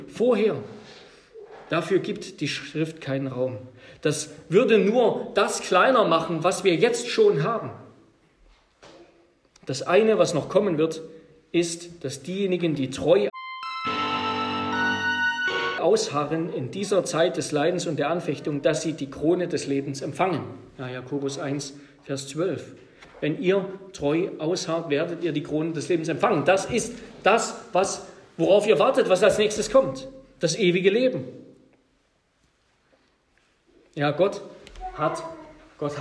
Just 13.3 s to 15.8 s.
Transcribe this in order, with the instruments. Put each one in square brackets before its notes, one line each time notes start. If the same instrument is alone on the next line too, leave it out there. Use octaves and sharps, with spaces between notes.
[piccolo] C6
[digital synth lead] E6
[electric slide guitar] B3 D4 A4
[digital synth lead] A#5 [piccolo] F#6
[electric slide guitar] F#4 A#4 B4 [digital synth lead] C#6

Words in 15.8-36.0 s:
ausharren in dieser Zeit des Leidens und der Anfechtung, dass sie die Krone des Lebens empfangen. Ja, Jakobus 1, Vers 12. Wenn ihr treu ausharrt, werdet ihr die Krone des Lebens empfangen. Das ist das, was, worauf ihr wartet, was als nächstes kommt. Das ewige Leben. Ja, Gott hat, Gott